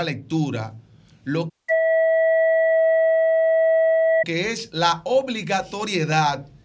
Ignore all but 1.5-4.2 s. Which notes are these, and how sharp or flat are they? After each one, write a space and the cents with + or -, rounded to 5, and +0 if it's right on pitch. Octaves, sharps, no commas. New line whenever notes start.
E5 -25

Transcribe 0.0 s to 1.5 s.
lectura lo